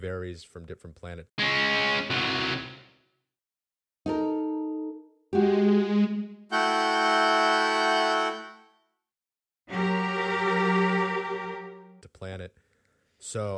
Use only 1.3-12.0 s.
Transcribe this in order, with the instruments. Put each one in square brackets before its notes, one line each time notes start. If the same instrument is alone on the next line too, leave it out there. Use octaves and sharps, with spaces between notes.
[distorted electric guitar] G#3 C#4
C2 F#3
[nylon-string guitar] D#4 A4 A#4
[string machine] G#3 [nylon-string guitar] F#4 G4
[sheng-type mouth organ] A3 E4 F#4 F#5 G5 G6
[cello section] F#3 G4 A#4